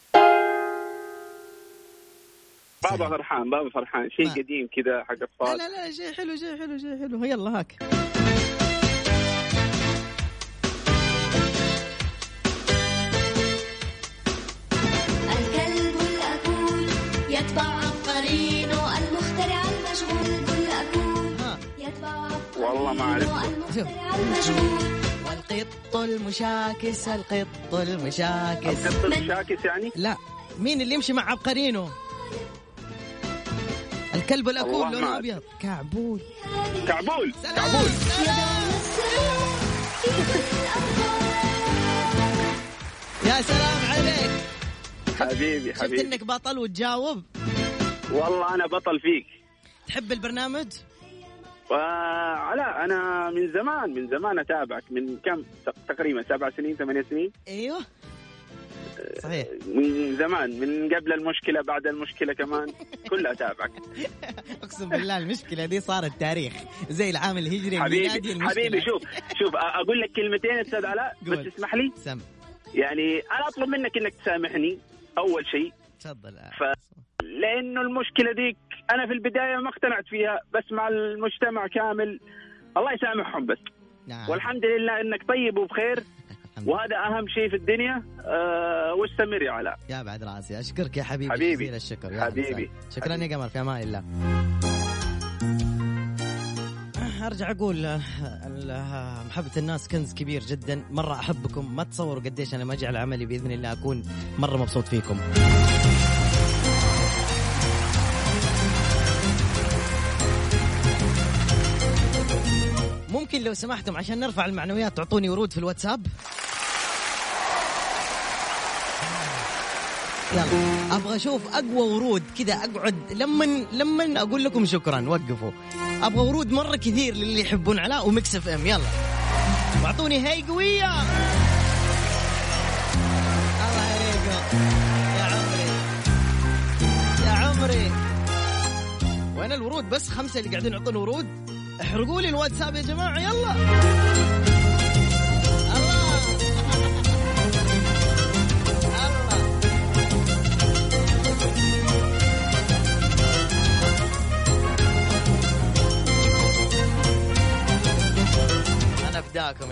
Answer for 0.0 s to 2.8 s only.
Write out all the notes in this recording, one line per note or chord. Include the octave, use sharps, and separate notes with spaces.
F4 G4 G#4 D#5 F5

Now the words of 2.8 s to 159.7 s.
بابا سهل. فرحان بابا فرحان. شيء ما. قديم كذا حق لا أطفال. لا لا شيء حلو شيء حلو شيء حلو. يلا هاك. يتبع قرينه المخترع المشغول كل أكول ها. يتبع والله ما قرينه عرفت. المخترع المشغول والقط المشاكس القط المشاكس. القط الشاكس يعني؟ لا مين اللي يمشي مع عبقرينه؟ الكلب الأكول لونه أبيض. كعبول. كعبول. سلام. كعبول. سلام. يا سلام عليك. حبيبي شفت حبيبي. إنك بطل وتجاوب. والله أنا بطل فيك. تحب البرنامج؟ وعلاء أنا من زمان من زمان أتابعك. من كم؟ تقريبا سبع سنين ثمانية سنين. أيوه. صحيح. من زمان من قبل المشكلة بعد المشكلة كمان. كلها أتابعك. أقسم بالله المشكلة دي صارت تاريخ. زي العام الهجري حبيبي المشكلة. حبيبي شوف شوف أقول لك كلمتين أستاذ علاء. بس اسمح لي. سم. يعني أنا أطلب منك إنك تسامحني. أول شيء. تفضل. ف... لأنه المشكلة ديك أنا في البداية ما اقتنعت فيها بس مع المجتمع كامل الله يسامحهم بس. نعم. والحمد لله إنك طيب وبخير. وهذا أهم شيء في الدنيا. أه واستمر يا علاء. يا بعد راسي. أشكرك يا حبيبي حبيبي. جزيل الشكر. يا حبيبي. وسهلا. شكرا يا قمر في أمان الله. أرجع أقول آه، آه، محبة الناس كنز كبير جدا. مرة أحبكم. ما تصوروا قديش أنا ما أجي على عملي بإذن الله أكون مرة مبسوط فيكم. ممكن لو سمحتم عشان نرفع المعنويات تعطوني ورود في الواتساب. يلا أبغى أشوف أقوى ورود كذا أقعد لما لما أقول لكم شكرا. وقفوا. أبغى ورود مرة كثير للي يحبون علاء و Mix FM. يلا. واعطوني هي قوية. الله عليكم يا عمري. يا عمري. وين الورود؟ بس خمسة اللي قاعدين يعطون ورود. احرقوا لي الواتساب يا جماعة. يلا. فداكم